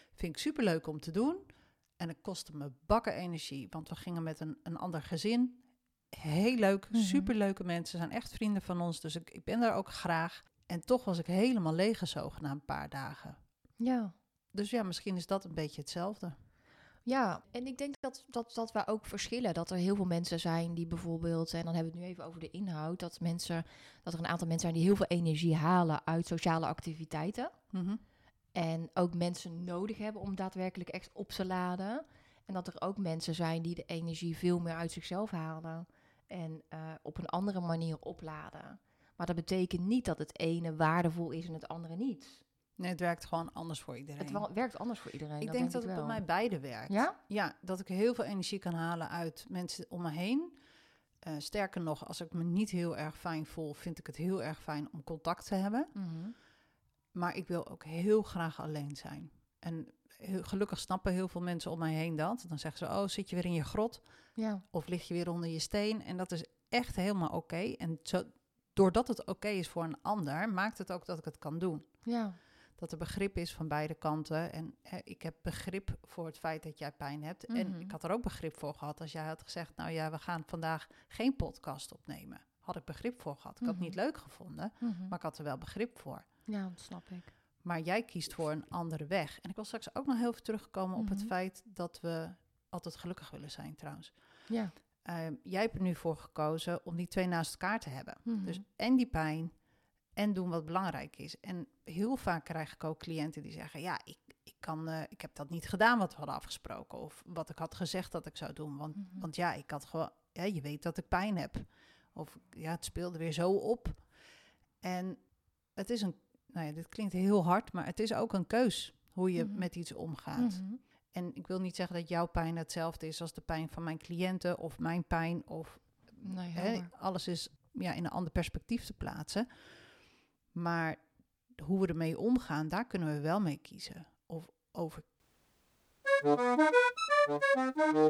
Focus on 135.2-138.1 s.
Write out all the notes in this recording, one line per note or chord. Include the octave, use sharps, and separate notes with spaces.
C#5
D3
B3
D#4
B4
E6
D5
D3
C#5
C4
D#4
D#3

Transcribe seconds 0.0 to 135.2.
Vind ik superleuk om te doen. En het kostte me bakken energie. Want we gingen met een, een ander gezin heel leuk, Mhm. superleuke mensen, zijn echt vrienden van ons, dus ik, ik ben daar ook graag. En toch was ik helemaal leeggezogen na een paar dagen. Ja. Dus ja, misschien is dat een beetje hetzelfde. Ja, en ik denk dat, dat, dat we ook verschillen. Dat er heel veel mensen zijn die bijvoorbeeld, en dan hebben we het nu even over de inhoud, dat, mensen, dat er een aantal mensen zijn die heel veel energie halen uit sociale activiteiten. Mhm. En ook mensen nodig hebben om daadwerkelijk echt op te laden. En dat er ook mensen zijn die de energie veel meer uit zichzelf halen. En eh, op een andere manier opladen. Maar dat betekent niet dat het ene waardevol is en het andere niet. Nee, het werkt gewoon anders voor iedereen. Het werkt anders voor iedereen. ik dat denk dat het bij mij beide werkt. Ja? Ja, dat ik heel veel energie kan halen uit mensen om me heen. Eh, sterker nog, als ik me niet heel erg fijn voel, vind ik het heel erg fijn om contact te hebben. Mhm. Maar ik wil ook heel graag alleen zijn. En heel- gelukkig snappen heel veel mensen om mij heen dat. Dan zeggen ze, oh, zit je weer in je grot? Ja. Of lig je weer onder je steen? En dat is echt helemaal oké. En zo, doordat het oké is voor een ander, maakt het ook dat ik het kan doen. Ja. Dat er begrip is van beide kanten. En hè, ik heb begrip voor het feit dat jij pijn hebt. En Mhm. ik had er ook begrip voor gehad als jij had gezegd... nou ja, we gaan vandaag geen podcast opnemen. Had ik begrip voor gehad. Ik had het Mhm. niet leuk gevonden, Mhm. maar ik had er wel begrip voor. Ja, dat snap ik. Maar jij kiest voor een andere weg. En ik wil straks ook nog heel veel terugkomen op het Mhm. feit dat we altijd gelukkig willen zijn trouwens. Ja. Eh, jij hebt er nu voor gekozen om die twee naast elkaar te hebben. Mhm. Dus en die pijn en doen wat belangrijk is. En heel vaak krijg ik ook cliënten die zeggen: Ja, ik, ik, kan, eh, ik heb dat niet gedaan wat we hadden afgesproken. Of wat ik had gezegd dat ik zou doen. Want, Mhm. want ja, ik had gewoon, ja, je weet dat ik pijn heb. Of ja, het speelde weer zo op. En het is een, nou ja, dit klinkt heel hard, maar het is ook een keus hoe je Mhm. met iets omgaat. Mhm. En ik wil niet zeggen dat jouw pijn hetzelfde is als de pijn van mijn cliënten of mijn pijn of Nee, hè, alles is ja, in een ander perspectief te plaatsen. Maar hoe we ermee omgaan, daar kunnen we wel mee kiezen of over